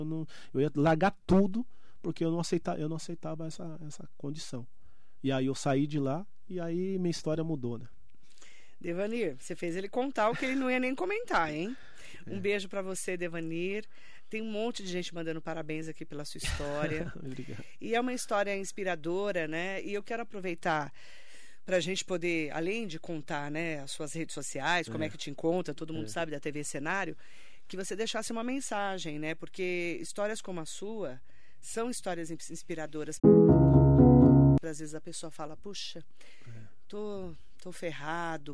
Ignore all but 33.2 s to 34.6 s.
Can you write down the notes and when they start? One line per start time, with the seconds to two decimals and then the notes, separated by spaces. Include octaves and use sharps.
33.24 E3 G#3
33.48 C#2
33.73 C#2
33.98 C#2 B3
34.22 C#2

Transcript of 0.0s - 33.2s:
eu não eu ia largar tudo porque eu não aceitava eu não aceitava essa essa condição. E aí eu saí de lá e aí minha história mudou, né? Devanir, você fez ele contar o que ele não ia nem comentar, hein? Um é. beijo para você, Devanir. Tem um monte de gente mandando parabéns aqui pela sua história. Obrigado. E é uma história inspiradora, né? E eu quero aproveitar para a gente poder, além de contar né, as suas redes sociais, como é, é que te encontra, todo mundo é. sabe da TV Cenário, que você deixasse uma mensagem, né? Porque histórias como a sua são histórias inspiradoras